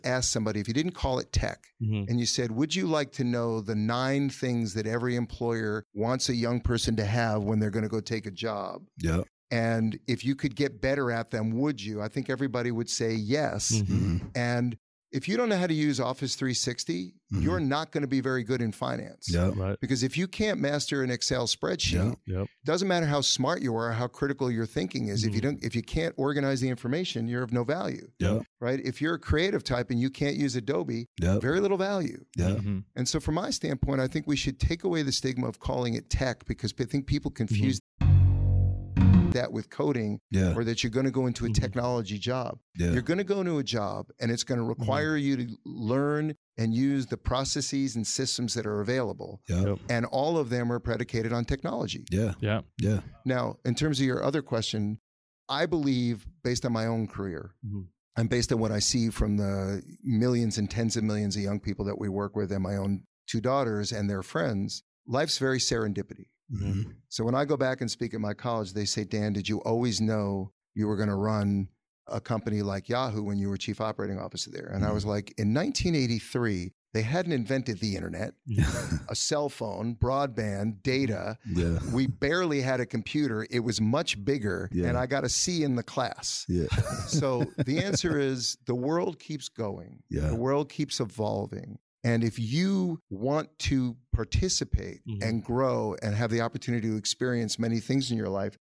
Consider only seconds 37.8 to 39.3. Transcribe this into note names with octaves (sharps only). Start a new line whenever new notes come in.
F#1
F#2 A#3
F3